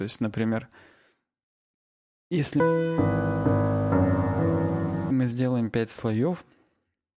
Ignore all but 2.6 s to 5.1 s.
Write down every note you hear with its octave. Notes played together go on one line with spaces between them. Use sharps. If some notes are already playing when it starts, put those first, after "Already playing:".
Already playing: E3 B4
G#1
G#1
F#2
E3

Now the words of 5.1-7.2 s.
мы сделаем 5 слоев,